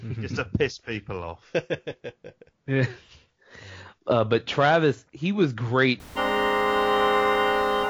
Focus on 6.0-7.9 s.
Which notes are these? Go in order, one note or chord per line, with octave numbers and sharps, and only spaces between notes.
G#3 C4 D4 A#5 C6